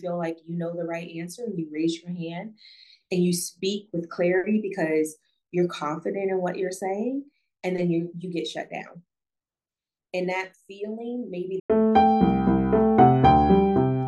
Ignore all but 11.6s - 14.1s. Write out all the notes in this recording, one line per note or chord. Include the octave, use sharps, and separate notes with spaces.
A3
A3 G5
C2
C2
A3
C3 F#5
D2 G5
G3
C3